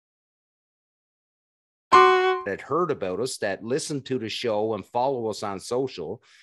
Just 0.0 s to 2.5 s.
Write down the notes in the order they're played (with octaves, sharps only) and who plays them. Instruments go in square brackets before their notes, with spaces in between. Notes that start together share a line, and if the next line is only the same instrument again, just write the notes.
[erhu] F#4 [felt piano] C6 D6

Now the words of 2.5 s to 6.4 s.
had heard about us, that listened to the show and follow us on social.